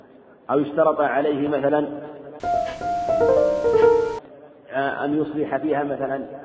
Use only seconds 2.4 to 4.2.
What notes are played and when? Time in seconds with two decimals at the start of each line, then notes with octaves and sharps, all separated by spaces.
2.43 F5
2.54 E5
2.81 F5
3.09 E5
3.20 A#4
3.29 C5
3.37 D5
3.64 A#4
3.73 A4
3.82 A#4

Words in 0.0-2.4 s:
أو اشترط عليه مثلا